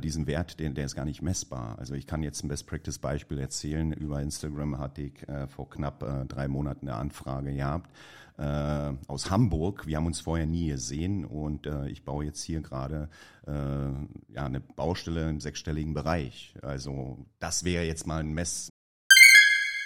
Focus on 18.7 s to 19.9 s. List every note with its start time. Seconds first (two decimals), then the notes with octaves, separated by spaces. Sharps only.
19.10 G6
19.17 C7
19.23 C#7
19.29 C7
19.35 G#6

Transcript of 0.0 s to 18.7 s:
diesen Wert, den, der ist gar nicht messbar. Also ich kann jetzt ein Best-Practice-Beispiel erzählen. Über Instagram hatte ich äh, vor knapp äh, drei Monaten eine Anfrage gehabt äh, aus Hamburg. Wir haben uns vorher nie gesehen und äh, ich baue jetzt hier gerade äh, ja eine Baustelle im sechsstelligen Bereich. Also das wäre jetzt mal ein mess,